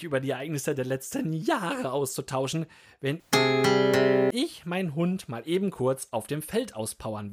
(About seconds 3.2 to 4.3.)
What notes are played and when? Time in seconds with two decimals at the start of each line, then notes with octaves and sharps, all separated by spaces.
3.33 C3 G#4
3.64 G3
3.93 C3